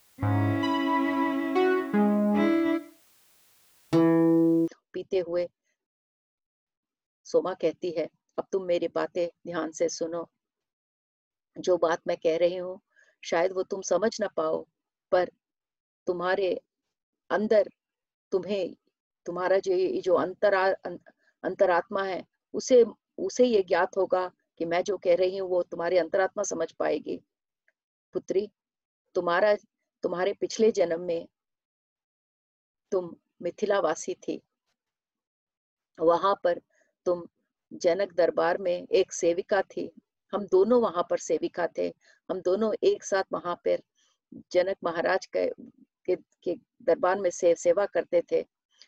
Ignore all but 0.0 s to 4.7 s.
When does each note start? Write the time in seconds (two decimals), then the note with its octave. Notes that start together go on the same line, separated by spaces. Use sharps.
0.22 G#2 C#4 E4
0.63 B5
1.55 F#4
1.93 G#3
2.32 D4 E4
3.93 E3